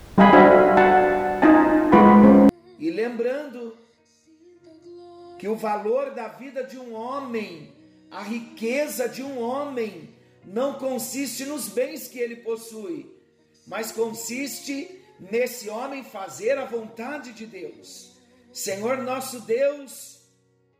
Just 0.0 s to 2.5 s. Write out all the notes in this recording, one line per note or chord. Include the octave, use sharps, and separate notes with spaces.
G3 G4 D#5 F5 G#5 B5
D4 F#4 C5 E5 F5
F#4 F#5 A5
D#4 F4 D#5 G#5 A5
G#3 F4 B4 F#5 B5
G#3 C#4 C5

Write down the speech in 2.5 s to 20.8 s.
E lembrando que o valor da vida de um homem, a riqueza de um homem, não consiste nos bens que ele possui, mas consiste nesse homem fazer a vontade de Deus. Senhor nosso Deus,